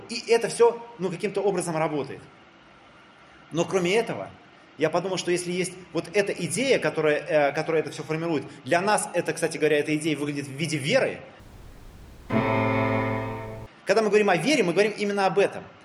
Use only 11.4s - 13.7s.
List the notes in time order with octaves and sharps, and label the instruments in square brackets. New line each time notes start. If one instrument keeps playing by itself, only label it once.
[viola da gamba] A2 C3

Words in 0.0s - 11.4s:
И это все ну, каким-то образом работает. Но кроме этого, я подумал, что если есть вот эта идея, которая, э, которая это все формирует, для нас это, кстати говоря, эта идея выглядит в виде веры,